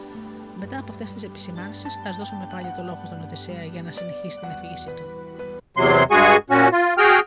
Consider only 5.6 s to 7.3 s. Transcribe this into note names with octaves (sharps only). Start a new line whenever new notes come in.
E2 C3 F#3 C6
G2 G#3 F#4 G#4 G#5 C#6
A#2 C#4 F#4
F4
F#4 G#4 G5 F6